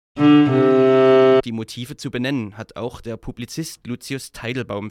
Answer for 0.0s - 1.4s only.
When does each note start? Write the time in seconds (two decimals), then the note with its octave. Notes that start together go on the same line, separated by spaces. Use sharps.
0.18 D3
0.51 C3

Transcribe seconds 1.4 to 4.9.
die Motive zu benennen, hat auch der Publizist Lucius Teidelbaum